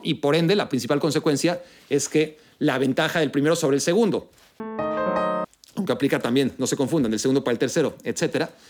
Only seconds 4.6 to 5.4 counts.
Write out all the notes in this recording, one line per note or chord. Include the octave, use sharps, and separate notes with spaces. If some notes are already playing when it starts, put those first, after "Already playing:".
Already playing: A3
D#3 D#5
C5
F#3
D#5